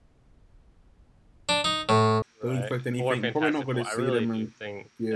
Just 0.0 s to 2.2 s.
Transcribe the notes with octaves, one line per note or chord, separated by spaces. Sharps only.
D4
D#4
A2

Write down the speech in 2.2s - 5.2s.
don't Right. expect anything. Probably not going to see I really them. And, think Yeah.